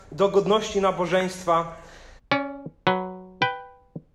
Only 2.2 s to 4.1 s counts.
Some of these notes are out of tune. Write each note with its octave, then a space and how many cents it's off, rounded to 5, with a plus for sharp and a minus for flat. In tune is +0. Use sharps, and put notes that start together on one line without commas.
C#4 +0 D5 -35
F#3 +0 B4 +0
B4 +5 G5 +0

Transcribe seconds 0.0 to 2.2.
do godności nabożeństwa.